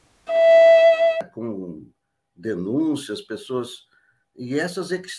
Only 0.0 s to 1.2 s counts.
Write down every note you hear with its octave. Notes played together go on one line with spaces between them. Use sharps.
E5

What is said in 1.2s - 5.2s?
Com denúncias, pessoas. E essas